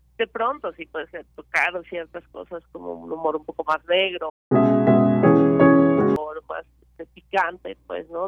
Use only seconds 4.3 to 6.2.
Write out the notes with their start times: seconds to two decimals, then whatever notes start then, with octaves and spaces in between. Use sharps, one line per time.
4.51 B2 G#3 C#4 G#4 E5
4.87 B2 G#3 C#4 G#4 E5
5.23 E3 C#4 G#4 C#5
5.60 E3 C#4 G#4 C#5
5.97 C#3 G#3 C#4 F#4